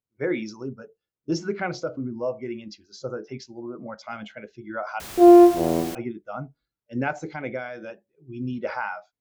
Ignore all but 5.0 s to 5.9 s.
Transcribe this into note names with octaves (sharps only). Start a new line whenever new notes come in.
F4
E2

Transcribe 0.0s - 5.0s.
very easily, but this is the kind of stuff we would love getting into. The stuff that takes a little bit more time and trying to figure out how